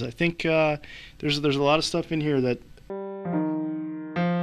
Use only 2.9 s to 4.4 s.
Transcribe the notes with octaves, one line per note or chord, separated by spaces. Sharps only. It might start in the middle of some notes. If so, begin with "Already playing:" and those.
Already playing: G3
F3
D#3
F3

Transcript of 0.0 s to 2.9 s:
I think uh, there's there's a lot of stuff in here that,